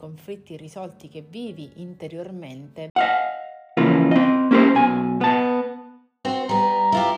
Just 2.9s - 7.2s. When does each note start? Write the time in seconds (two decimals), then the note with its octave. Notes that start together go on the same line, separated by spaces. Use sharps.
2.96 D#5 F5 F#5
3.77 C#3 E3 F3 A#3 F4
4.11 C4 D#5
4.51 A#3 C#4 G4 A#4 C5
4.75 B1 B2 G#5
5.21 B3 A5
6.25 C4 F#4 C5
6.49 G3 B3 A#5
6.92 E4 F4 G4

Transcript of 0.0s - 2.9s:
conflitti irrisolti che vivi interiormente